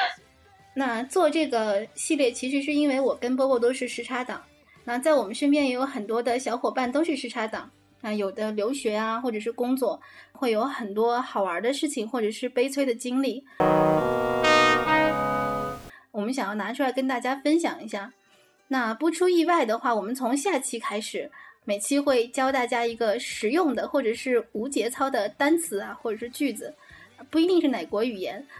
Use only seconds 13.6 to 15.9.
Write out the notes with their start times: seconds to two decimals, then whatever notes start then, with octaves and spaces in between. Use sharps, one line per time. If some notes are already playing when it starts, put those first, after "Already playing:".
Already playing: D#3 F#3 B3
13.97 B2 A#3
14.42 D#4
14.85 C#3 G#3 B3 D#4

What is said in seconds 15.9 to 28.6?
我们想要拿出来跟大家分享一下。那不出意外的话，我们从下期开始，每期会教大家一个实用的或者是无节操的单词啊，或者是句子，不一定是哪国语言。